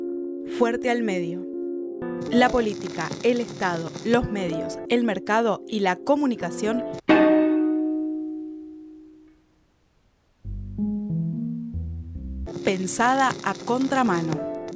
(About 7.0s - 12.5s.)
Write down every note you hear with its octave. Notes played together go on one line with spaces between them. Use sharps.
D#4 F#4 D#5 A5
G1
G#3
E3
A#3
E2
C2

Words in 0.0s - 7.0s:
Fuerte al medio. La política, el Estado, los medios, el mercado y la comunicación